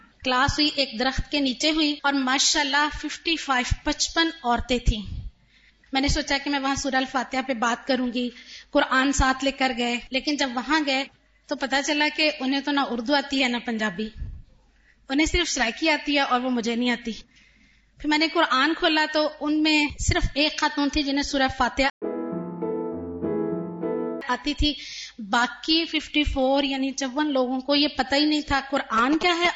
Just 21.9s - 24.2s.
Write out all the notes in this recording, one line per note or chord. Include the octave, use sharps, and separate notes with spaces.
G#3 B3 E4 G#4
F3
B3 E4 A4
F2
E3 A3 E4 G#4
F3
B3 E4 A4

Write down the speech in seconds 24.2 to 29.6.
آتی تھی۔ باقی ففٹی فور یعنی چون لوگوں کو یہ پتہ ہی نہیں تھا قرآن کیا ہے،